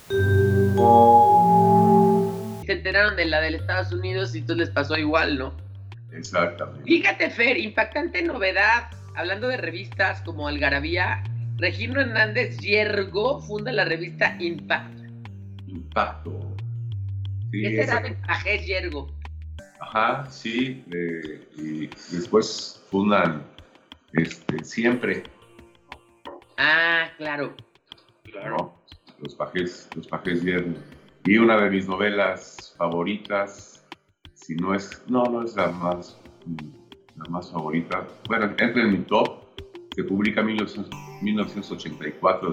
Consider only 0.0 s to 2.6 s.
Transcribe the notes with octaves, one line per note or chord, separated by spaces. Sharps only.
G2 B2 G4
A#2 G#5
A2 F3 A3 G4